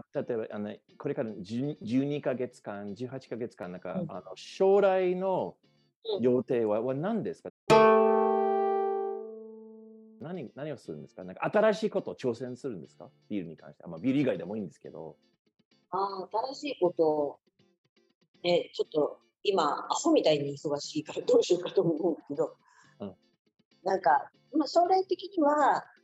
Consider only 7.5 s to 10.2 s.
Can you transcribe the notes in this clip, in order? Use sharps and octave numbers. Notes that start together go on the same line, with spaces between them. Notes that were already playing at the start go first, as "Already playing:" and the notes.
A3 G4 A4 A#4 A5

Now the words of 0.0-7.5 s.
た例えばあの、これから10 12ヶ月間、18ヶ月間、なんか、うん。あの将来のうん。予定は,、は何ですか？